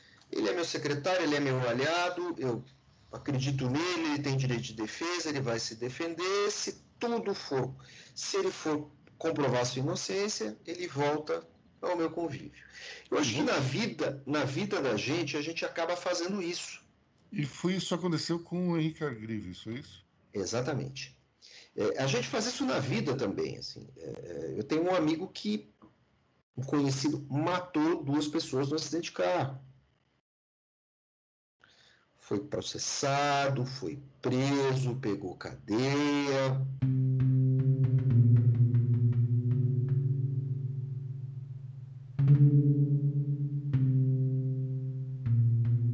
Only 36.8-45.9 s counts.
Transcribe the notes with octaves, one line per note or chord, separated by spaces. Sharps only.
C3
C3
C#3
B2
B2
A#2
B2
B2
B2
A#2
B2
C#3
C#3
C#3
D3
C#3
C3
A#2
B2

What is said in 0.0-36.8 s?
ele é meu secretário, ele é meu aliado, eu acredito nele, ele tem direito de defesa, ele vai se defender. Se tudo for, se ele for comprovar sua inocência, ele volta ao meu convívio. Eu acho que na vida, na vida da gente, a gente acaba fazendo isso. E foi isso que aconteceu com o Henrique isso é isso? Exatamente. É, a gente faz isso na vida também. Assim. É, é eu tenho um amigo que, um conhecido, matou duas pessoas no acidente de carro foi processado, foi preso, pegou cadeia,